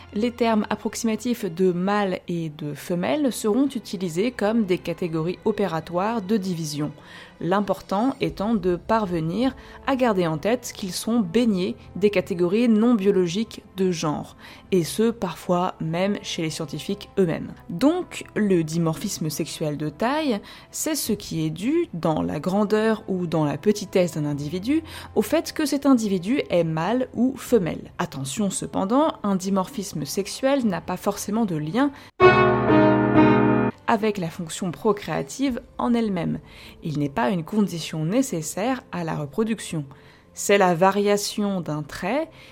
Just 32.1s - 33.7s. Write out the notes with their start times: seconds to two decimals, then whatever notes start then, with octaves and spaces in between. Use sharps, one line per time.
32.20 C#2 B2 G#3 F#4
32.68 C#2 B2 G#3 D#4
33.15 C#2 B2 G#3 D#4